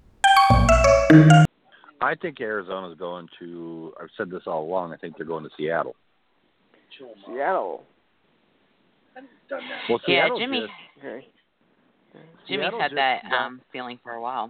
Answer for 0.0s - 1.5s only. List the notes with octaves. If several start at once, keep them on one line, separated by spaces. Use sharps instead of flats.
G5
C#6
A#1
E5
C#5
D#3
F5